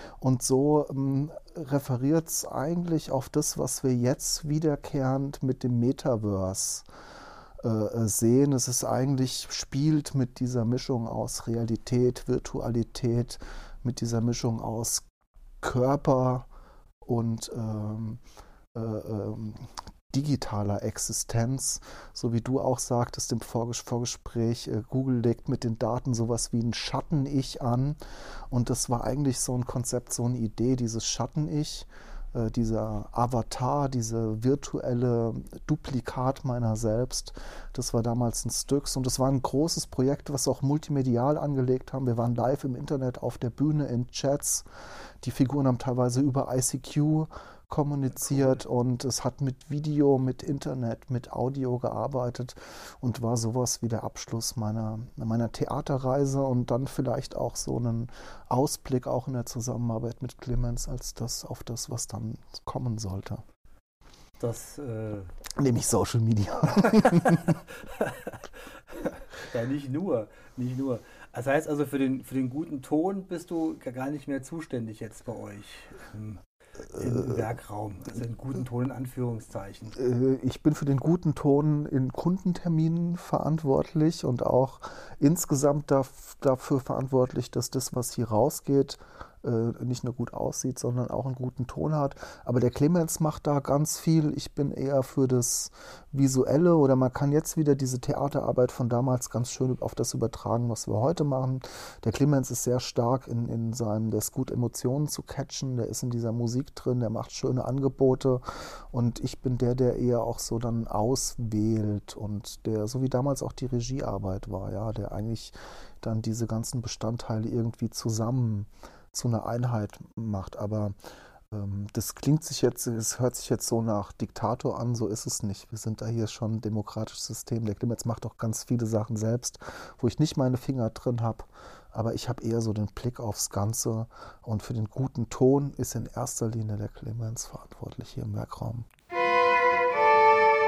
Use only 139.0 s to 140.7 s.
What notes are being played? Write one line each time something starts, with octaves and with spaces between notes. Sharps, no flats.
F4 B4
A4 D5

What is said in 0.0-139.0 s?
Und so ähm, referiert es eigentlich auf das, was wir jetzt wiederkehrend mit dem Metaverse äh, äh, sehen. Es ist eigentlich, spielt mit dieser Mischung aus Realität, Virtualität, mit dieser Mischung aus Körper und ähm, äh, ähm, digitaler Existenz, so wie du auch sagtest im Vorgespräch, äh, Google legt mit den Daten sowas wie ein Schatten-Ich an und das war eigentlich so ein Konzept, so eine Idee, dieses Schatten-Ich, äh, dieser Avatar, diese virtuelle Duplikat meiner selbst, das war damals ein Styx und das war ein großes Projekt, was auch multimedial angelegt haben. Wir waren live im Internet auf der Bühne in Chats. Die Figuren haben teilweise über ICQ kommuniziert und es hat mit Video, mit Internet, mit Audio gearbeitet und war sowas wie der Abschluss meiner, meiner Theaterreise und dann vielleicht auch so einen Ausblick auch in der Zusammenarbeit mit Clemens als das auf das, was dann kommen sollte. Das äh nämlich Social Media. ja, nicht nur, nicht nur. Das heißt also, für den, für den guten Ton bist du gar nicht mehr zuständig jetzt bei euch im, Werkraum. Also einen guten Ton in Anführungszeichen. Äh, ich bin für den guten Ton in Kundenterminen verantwortlich und auch insgesamt dafür verantwortlich, dass das, was hier rausgeht, äh, nicht nur gut aussieht, sondern auch einen guten Ton hat. Aber der Clemens macht da ganz viel. Ich bin eher für das Visuelle oder man kann jetzt wieder diese Theaterarbeit von damals ganz schön auf das übertragen, was wir heute machen. Der Clemens ist sehr stark in, in seinem, der ist gut Emotionen zu catchen, der ist in dieser Musik drin, der macht schöne Angebote und ich bin der, der eher auch so dann auswählt und der, so wie damals auch die Regiearbeit war, ja, der eigentlich dann diese ganzen Bestandteile irgendwie zusammen zu einer Einheit macht. Aber ähm, das klingt sich jetzt, es hört sich jetzt so nach Diktator an, so ist es nicht. Wir sind da hier schon ein demokratisches System. Der Clemens macht auch ganz viele Sachen selbst, wo ich nicht meine Finger drin habe. Aber ich habe eher so den Blick aufs Ganze. Und für den guten Ton ist in erster Linie der Clemens verantwortlich hier im Werkraum.